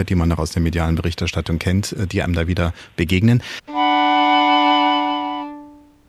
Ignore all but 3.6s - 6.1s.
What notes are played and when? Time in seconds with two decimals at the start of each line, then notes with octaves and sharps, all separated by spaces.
3.73 D4 F#5 B5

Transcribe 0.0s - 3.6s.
hat, die man noch aus der medialen Berichterstattung kennt, die einem da wieder begegnen.